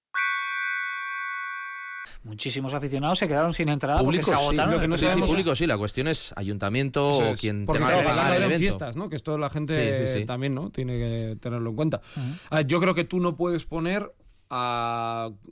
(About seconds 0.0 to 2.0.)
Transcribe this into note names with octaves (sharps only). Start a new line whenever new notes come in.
C#6 F#6 G6 B6 C#7 D7